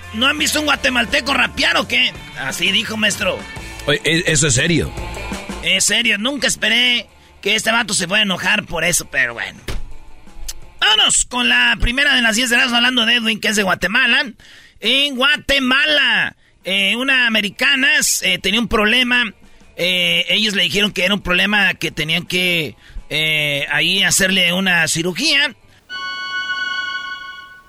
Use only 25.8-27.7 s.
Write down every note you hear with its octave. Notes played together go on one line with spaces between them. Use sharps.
C#6 F#6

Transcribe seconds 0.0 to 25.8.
¿No han visto un guatemalteco rapear o qué? Así dijo, maestro. Oye, ¿e- ¿eso es serio? Es serio, nunca esperé que este vato se a enojar por eso, pero bueno. Vámonos con la primera de las 10 de las hablando de Edwin, que es de Guatemala. En Guatemala, eh, una americana eh, tenía un problema. eh, ellos le dijeron que era un problema que tenían que ahí hacerle una cirugía.